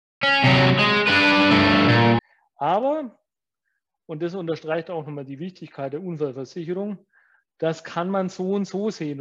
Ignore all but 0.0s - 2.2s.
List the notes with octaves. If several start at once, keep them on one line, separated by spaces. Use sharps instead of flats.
C#4
C3 F#3
G#3
D4 B4
G2 A3
A#2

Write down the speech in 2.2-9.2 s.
Aber, und das unterstreicht auch nochmal die Wichtigkeit der Unfallversicherung, das kann man so und so sehen.